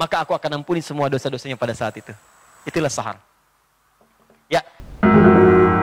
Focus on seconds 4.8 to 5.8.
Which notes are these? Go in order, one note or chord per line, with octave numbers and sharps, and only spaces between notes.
F#2 F#4
F2 G#4
F#2 F#4
G#2 F#4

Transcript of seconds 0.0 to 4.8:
Maka aku akan ampuni semua dosa-dosanya pada saat itu. Itulah sahar. Ya,